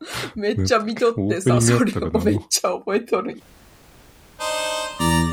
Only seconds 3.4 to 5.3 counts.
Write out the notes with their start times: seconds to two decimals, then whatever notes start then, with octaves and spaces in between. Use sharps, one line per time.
4.40 D4 D#4 C5
5.00 E2 D5 A#5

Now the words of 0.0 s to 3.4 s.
めっちゃ見とってさ、それをめっちゃ覚えとる。